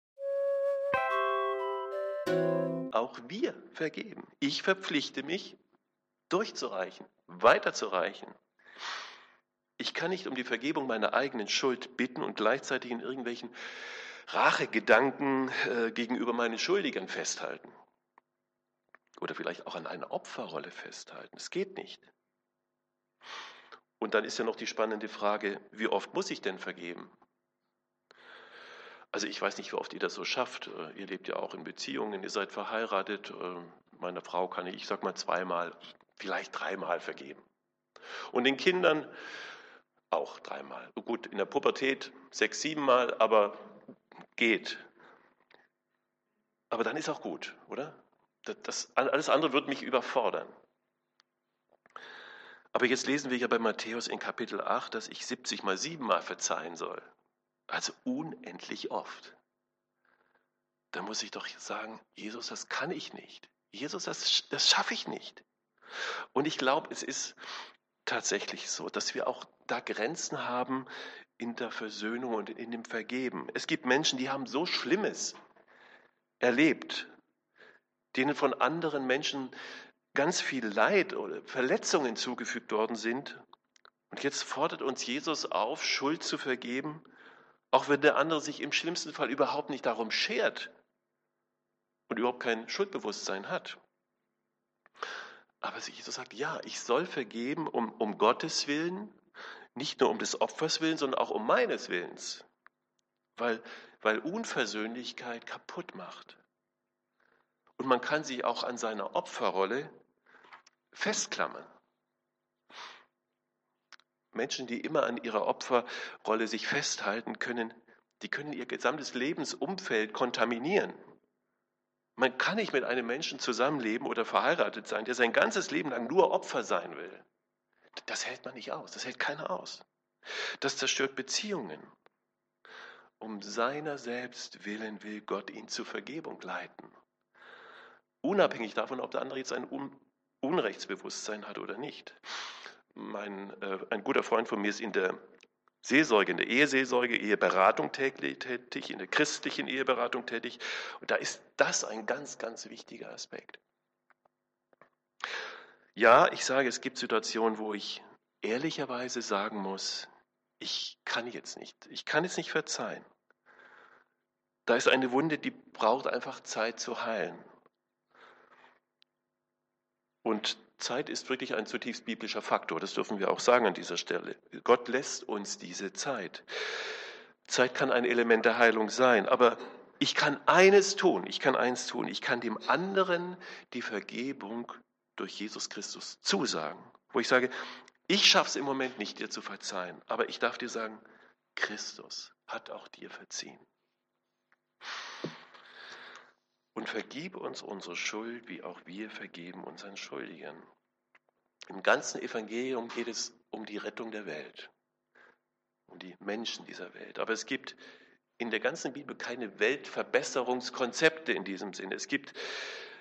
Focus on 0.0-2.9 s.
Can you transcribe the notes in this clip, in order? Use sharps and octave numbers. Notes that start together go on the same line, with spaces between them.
C#5
C5 E5 G5
G4 C#6
B5
D5
E3 C4 E4 F#4 C#5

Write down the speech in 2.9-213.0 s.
auch wir vergeben. Ich verpflichte mich, durchzureichen, weiterzureichen. Ich kann nicht um die Vergebung meiner eigenen Schuld bitten und gleichzeitig in irgendwelchen Rachegedanken äh, gegenüber meinen Schuldigern festhalten. Oder vielleicht auch an einer Opferrolle festhalten. Es geht nicht. Und dann ist ja noch die spannende Frage, wie oft muss ich denn vergeben? Also ich weiß nicht, wie oft ihr das so schafft. Äh, ihr lebt ja auch in Beziehungen, ihr seid verheiratet. Äh, meiner Frau kann ich, ich sag mal, zweimal, vielleicht dreimal vergeben. Und den Kindern auch dreimal. Gut, in der Pubertät sechs, siebenmal, aber geht. Aber dann ist auch gut, oder? Das, alles andere wird mich überfordern. Aber jetzt lesen wir ja bei Matthäus in Kapitel 8, dass ich 70 mal 7 mal verzeihen soll. Also unendlich oft. dann muss ich doch sagen, Jesus, das kann ich nicht. Jesus, das, das schaffe ich nicht. Und ich glaube, es ist tatsächlich so, dass wir auch da Grenzen haben in der Versöhnung und in dem Vergeben. Es gibt Menschen, die haben so Schlimmes erlebt, denen von anderen Menschen ganz viel Leid oder Verletzungen zugefügt worden sind. Und jetzt fordert uns Jesus auf, Schuld zu vergeben, auch wenn der andere sich im schlimmsten Fall überhaupt nicht darum schert und überhaupt kein Schuldbewusstsein hat. Aber Jesus sagt, ja, ich soll vergeben um, um Gottes Willen, nicht nur um des Opfers willen, sondern auch um meines Willens. Weil, weil Unversöhnlichkeit kaputt macht. Und man kann sich auch an seiner Opferrolle festklammern. Menschen, die immer an ihrer Opferrolle sich festhalten können, die können ihr gesamtes Lebensumfeld kontaminieren. Man kann nicht mit einem Menschen zusammenleben oder verheiratet sein, der sein ganzes Leben lang nur Opfer sein will. Das hält man nicht aus, das hält keiner aus. Das zerstört Beziehungen. Um seiner selbst willen will Gott ihn zur Vergebung leiten. Unabhängig davon, ob der andere jetzt ein Unrechtsbewusstsein hat oder nicht. Mein, äh, ein guter Freund von mir ist in der Seelsorge, in der Eheseelsorge, Eheberatung tätig, in der christlichen Eheberatung tätig. Und da ist das ein ganz, ganz wichtiger Aspekt. Ja, ich sage, es gibt Situationen, wo ich ehrlicherweise sagen muss, ich kann jetzt nicht, ich kann es nicht verzeihen. Da ist eine Wunde, die braucht einfach Zeit zu heilen. Und Zeit ist wirklich ein zutiefst biblischer Faktor, das dürfen wir auch sagen an dieser Stelle. Gott lässt uns diese Zeit. Zeit kann ein Element der Heilung sein, aber ich kann eines tun, ich kann eins tun, ich kann dem anderen die Vergebung durch Jesus Christus zusagen. Wo ich sage, ich schaffe es im Moment nicht, dir zu verzeihen, aber ich darf dir sagen, Christus hat auch dir verziehen. Und vergib uns unsere Schuld, wie auch wir vergeben unseren Schuldigen. Im ganzen Evangelium geht es um die Rettung der Welt, um die Menschen dieser Welt. Aber es gibt in der ganzen Bibel keine Weltverbesserungskonzepte in diesem Sinne. Es gibt